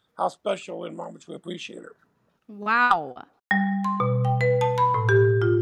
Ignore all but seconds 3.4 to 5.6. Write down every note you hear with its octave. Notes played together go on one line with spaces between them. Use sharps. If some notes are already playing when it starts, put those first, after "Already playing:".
G3
C6
B2
G5
B4
A5
B5
A2
G4
F4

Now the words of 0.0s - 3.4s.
how special and how much we appreciate her. Wow.